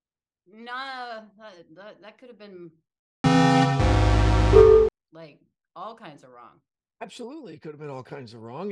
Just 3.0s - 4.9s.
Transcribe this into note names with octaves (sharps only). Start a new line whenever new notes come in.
C#3 E3 C4
A1 D2 G#2
G4 A4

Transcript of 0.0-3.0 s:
nah, that, that, that could have been